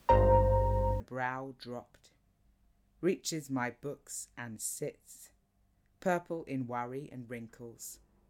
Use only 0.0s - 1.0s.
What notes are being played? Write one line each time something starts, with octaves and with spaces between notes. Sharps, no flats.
G#1 G2 C5 A#5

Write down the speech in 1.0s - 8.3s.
brow dropped, reaches my books and sits, purple in worry and wrinkles,